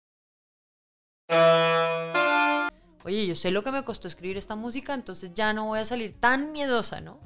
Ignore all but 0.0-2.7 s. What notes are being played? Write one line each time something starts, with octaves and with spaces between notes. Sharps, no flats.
E3
D4 F4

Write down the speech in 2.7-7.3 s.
oye, yo sé lo que me costó escribir esta música, entonces ya no voy a salir tan miedosa, ¿no?